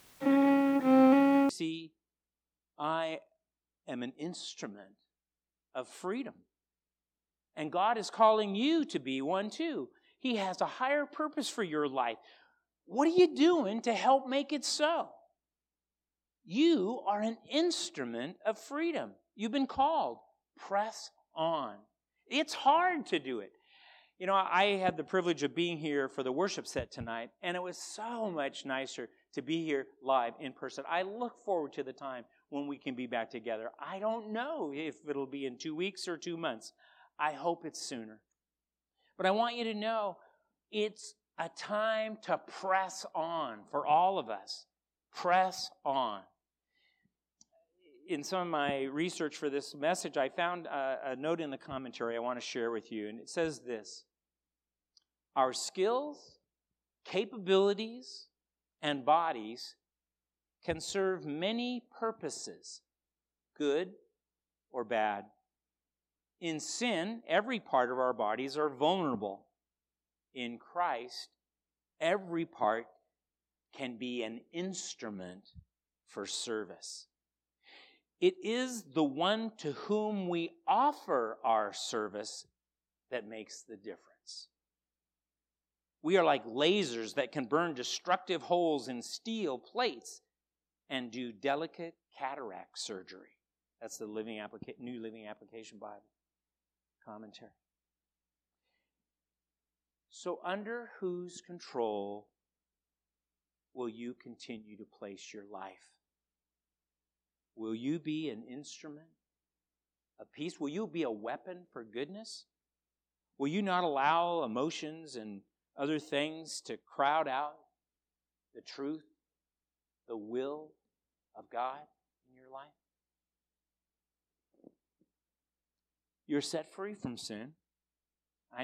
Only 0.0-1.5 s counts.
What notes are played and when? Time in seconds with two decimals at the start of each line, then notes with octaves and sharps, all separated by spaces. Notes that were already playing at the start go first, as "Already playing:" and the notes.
0.23 C#4
0.83 C4
1.12 C#4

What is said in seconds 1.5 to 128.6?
see, I am an instrument of freedom. And God is calling you to be one too. He has a higher purpose for your life. What are you doing to help make it so? You are an instrument of freedom. You've been called. Press on. It's hard to do it. You know, I had the privilege of being here for the worship set tonight, and it was so much nicer to be here live in person. I look forward to the time when we can be back together. I don't know if it'll be in two weeks or two months. I hope it's sooner. But I want you to know it's a time to press on for all of us. Press on. In some of my research for this message, I found a, a note in the commentary I want to share with you, and it says this Our skills, capabilities, and bodies can serve many purposes, good or bad. In sin, every part of our bodies are vulnerable in Christ, every part can be an instrument for service. It is the one to whom we offer our service that makes the difference. We are like lasers that can burn destructive holes in steel plates and do delicate cataract surgery. That's the living applica- New Living Application Bible commentary. So, under whose control will you continue to place your life? Will you be an instrument of peace? Will you be a weapon for goodness? Will you not allow emotions and other things to crowd out the truth, the will of God in your life? You're set free from sin. I